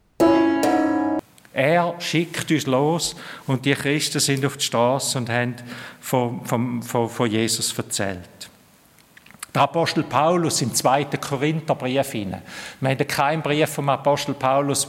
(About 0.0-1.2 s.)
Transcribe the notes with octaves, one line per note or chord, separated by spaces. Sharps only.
C#4 E4
G#2